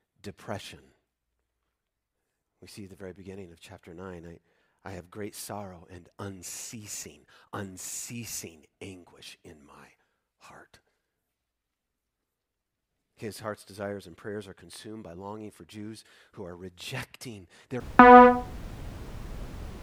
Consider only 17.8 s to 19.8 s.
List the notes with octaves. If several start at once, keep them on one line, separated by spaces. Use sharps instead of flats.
B3